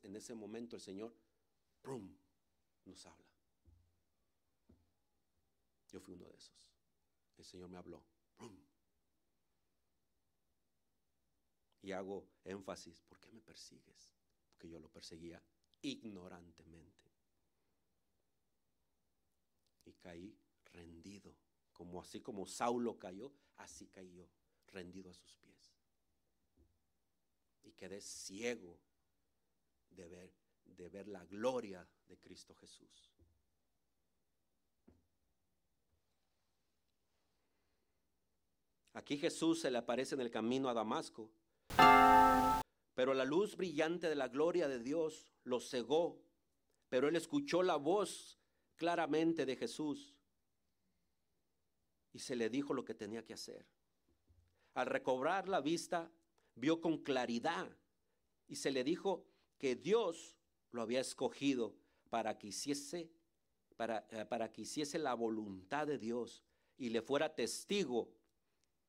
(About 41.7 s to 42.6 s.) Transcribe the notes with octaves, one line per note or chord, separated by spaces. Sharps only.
C4 G#4 F5 F#5 A5 D6 E6